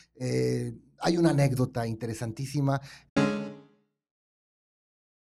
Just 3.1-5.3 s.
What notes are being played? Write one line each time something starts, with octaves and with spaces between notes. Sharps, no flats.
D3 G#3 C#4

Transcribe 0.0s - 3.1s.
Eh, hay una anécdota interesantísima.